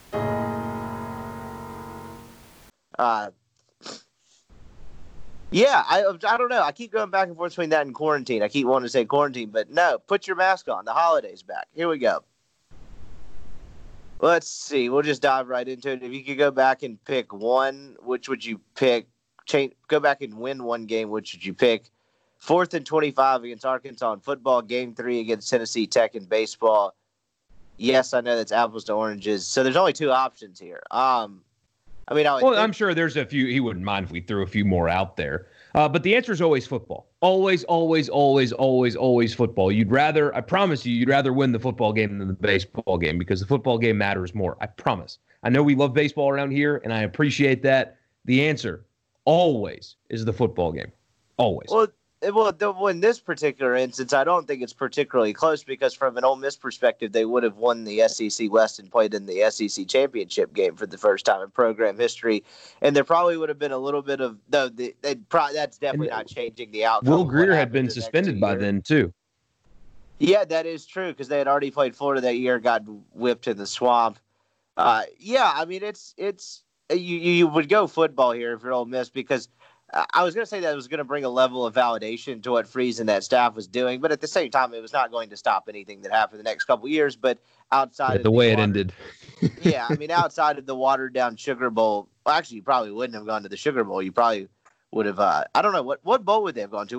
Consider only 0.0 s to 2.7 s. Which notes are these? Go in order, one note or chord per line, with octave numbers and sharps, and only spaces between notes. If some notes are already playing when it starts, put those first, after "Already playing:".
F#1 A2 G#4 D#5